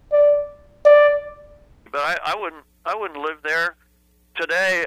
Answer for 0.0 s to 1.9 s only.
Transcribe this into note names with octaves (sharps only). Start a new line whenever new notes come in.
D5
D5